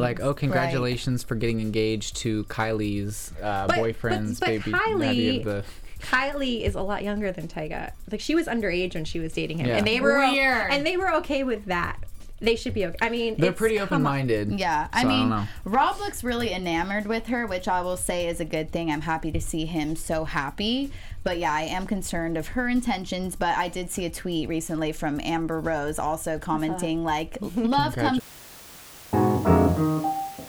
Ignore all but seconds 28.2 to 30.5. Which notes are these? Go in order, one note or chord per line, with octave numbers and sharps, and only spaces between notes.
G#2 B2 B3 F#4 G#5
F2 D3 G#3 F#4 A#4 E5
D#3
G5